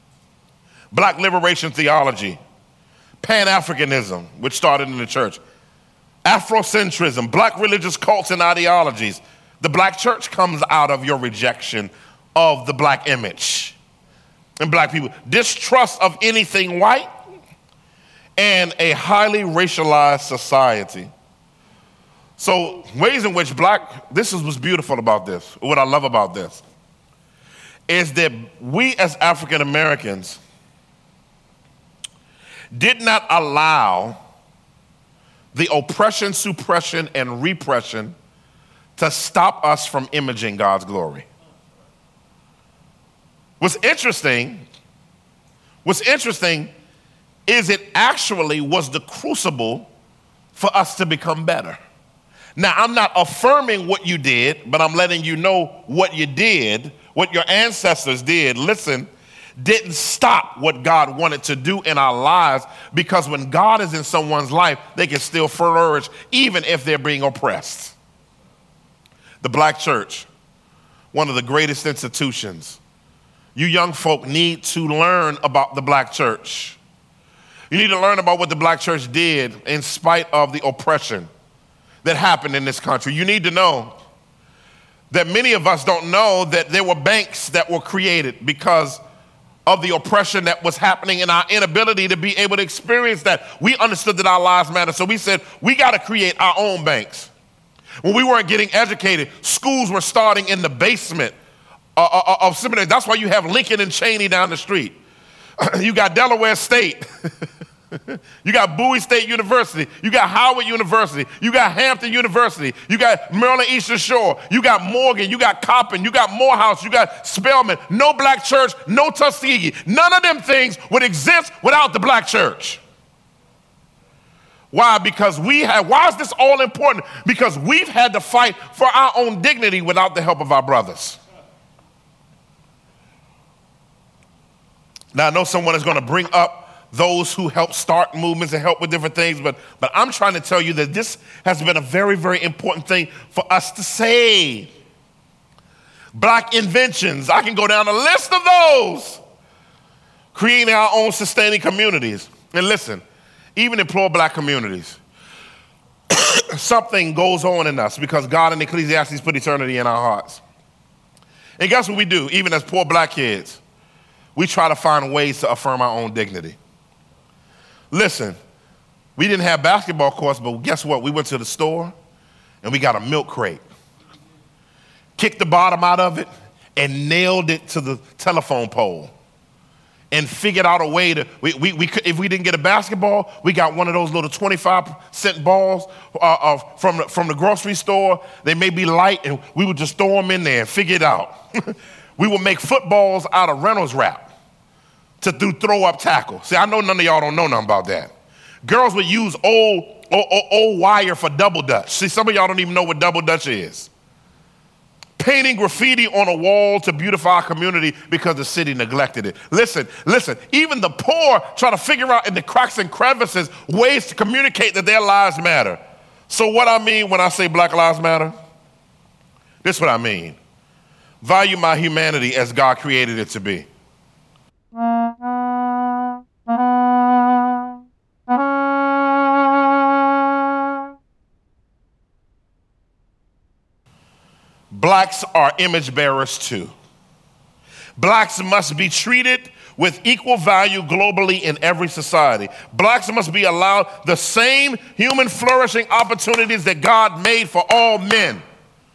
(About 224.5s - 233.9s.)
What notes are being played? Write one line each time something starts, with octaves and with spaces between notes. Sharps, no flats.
A#3
B3
A#3
B3
B3
C#4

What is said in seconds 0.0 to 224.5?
Black liberation theology, Pan Africanism, which started in the church, Afrocentrism, black religious cults and ideologies. The black church comes out of your rejection of the black image and black people, distrust of anything white, and a highly racialized society. So, ways in which black, this is what's beautiful about this, what I love about this, is that we as African Americans did not allow the oppression, suppression, and repression to stop us from imaging God's glory. What's interesting, what's interesting is it actually was the crucible for us to become better. Now, I'm not affirming what you did, but I'm letting you know what you did, what your ancestors did. Listen, didn't stop what God wanted to do in our lives because when God is in someone's life, they can still flourish even if they're being oppressed. The black church, one of the greatest institutions you young folk need to learn about the black church. You need to learn about what the black church did in spite of the oppression that happened in this country. You need to know that many of us don't know that there were banks that were created because of the oppression that was happening and our inability to be able to experience that. We understood that our lives matter, so we said we got to create our own banks. When we weren't getting educated, schools were starting in the basement uh, uh, uh, of seminary. That's why you have Lincoln and Cheyney down the street. you got Delaware State. you got Bowie State University. You got Howard University. You got Hampton University. You got Maryland Eastern Shore. You got Morgan. You got Coppin. You got Morehouse. You got Spelman. No black church. No Tuskegee. None of them things would exist without the black church. Why? Because we have, why is this all important? Because we've had to fight for our own dignity without the help of our brothers. Now, I know someone is going to bring up those who help start movements and help with different things, but, but I'm trying to tell you that this has been a very, very important thing for us to say. Black inventions, I can go down a list of those. Creating our own sustaining communities. And listen, even in poor black communities, something goes on in us because God and Ecclesiastes put eternity in our hearts. And guess what we do, even as poor black kids? We try to find ways to affirm our own dignity. Listen, we didn't have basketball courts, but guess what? We went to the store and we got a milk crate, kicked the bottom out of it, and nailed it to the telephone pole. And figured out a way to, we, we, we could, if we didn't get a basketball, we got one of those little 25 cent balls uh, from, the, from the grocery store. They may be light, and we would just throw them in there and figure it out. we would make footballs out of Reynolds wrap to do throw up tackle. See, I know none of y'all don't know nothing about that. Girls would use old, old, old wire for double dutch. See, some of y'all don't even know what double dutch is. Painting graffiti on a wall to beautify our community because the city neglected it. Listen, listen, even the poor try to figure out in the cracks and crevices ways to communicate that their lives matter. So, what I mean when I say Black Lives Matter, this is what I mean. Value my humanity as God created it to be.